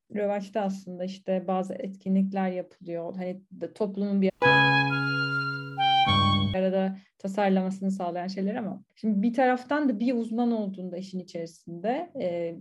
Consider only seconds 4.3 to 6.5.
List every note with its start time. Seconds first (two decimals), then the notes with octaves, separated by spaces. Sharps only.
4.42 C#3 B4 G#5
4.90 F6
5.78 G5
6.06 C#2 G2 C#6